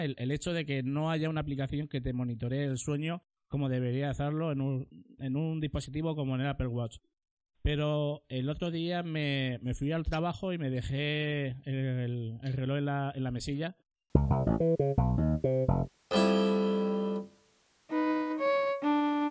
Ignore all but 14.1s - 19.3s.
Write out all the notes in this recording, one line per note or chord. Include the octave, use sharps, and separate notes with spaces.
C#2
C2
A1
E3
C#3
B1
D#2
C3
F1
F2 G3 E4
D#4 B4
C#5
D4